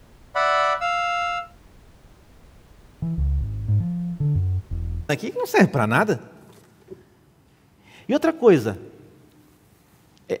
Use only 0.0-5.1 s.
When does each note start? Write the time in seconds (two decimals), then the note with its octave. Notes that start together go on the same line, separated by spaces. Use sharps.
0.35 D5 E5 F#5 B5
0.81 F5 E6
3.02 E3
3.18 C#2
3.40 G#1
3.68 G#2
3.80 F3
4.20 D3
4.35 F#2
4.71 E1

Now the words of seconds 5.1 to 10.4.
aqui que não serve para nada. E outra coisa, é,